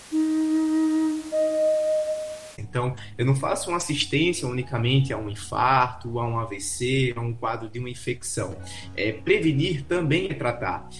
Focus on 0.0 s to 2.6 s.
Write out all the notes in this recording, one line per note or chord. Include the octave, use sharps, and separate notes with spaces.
D#4
D#5